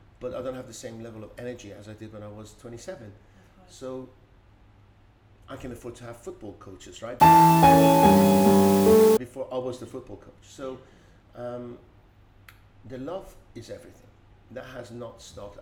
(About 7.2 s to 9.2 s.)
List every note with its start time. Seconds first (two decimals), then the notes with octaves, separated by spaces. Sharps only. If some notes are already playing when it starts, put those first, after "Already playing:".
7.21 E3 A5
7.62 C#4 G#5
8.03 G2 G#5
8.45 G2
8.86 A3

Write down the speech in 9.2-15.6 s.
Before I was the football coach. So um, the love is everything. That has not stopped.